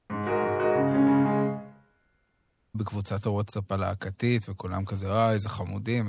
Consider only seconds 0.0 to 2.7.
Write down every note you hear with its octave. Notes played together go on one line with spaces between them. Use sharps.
G#2
G#3 F#4 A#4 D#5
G#2
G#3 F#4 A#4 D#5
C#3
G#3 C#4
C#3
G#3 C#4